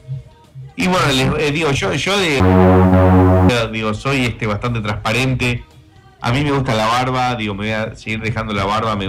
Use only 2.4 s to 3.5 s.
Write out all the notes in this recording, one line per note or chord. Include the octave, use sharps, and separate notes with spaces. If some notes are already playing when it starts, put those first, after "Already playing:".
Already playing: F#2
F#2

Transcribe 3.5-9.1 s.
digo, soy este bastante transparente. A mí me gusta la barba, digo, me voy a seguir dejando la barba, me